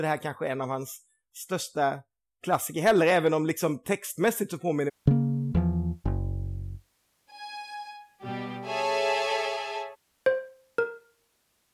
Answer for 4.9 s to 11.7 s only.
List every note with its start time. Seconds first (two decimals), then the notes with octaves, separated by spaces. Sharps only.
5.07 C#3 A#3
5.55 E2 F3
6.05 F#1
7.30 G#5
8.21 B2 G3 G4
8.66 G#4 A4 C#5 E5 G#5 A5
10.26 C5
10.78 A#4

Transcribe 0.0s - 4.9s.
det här kanske en av hans största klassiker heller, även om liksom textmässigt så påminner